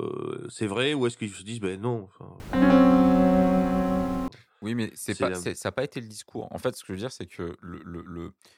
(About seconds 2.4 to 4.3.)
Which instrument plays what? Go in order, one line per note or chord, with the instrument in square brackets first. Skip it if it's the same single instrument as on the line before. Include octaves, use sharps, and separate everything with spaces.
[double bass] F#3 [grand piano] C4
[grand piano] C#4
C4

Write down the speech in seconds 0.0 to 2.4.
c'est vrai ou est-ce qu'ils se disent ben non.